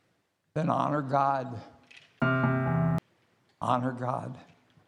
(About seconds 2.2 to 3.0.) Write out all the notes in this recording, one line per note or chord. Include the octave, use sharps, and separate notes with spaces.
C3 F6
C3
E2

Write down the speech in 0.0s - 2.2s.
then honor God.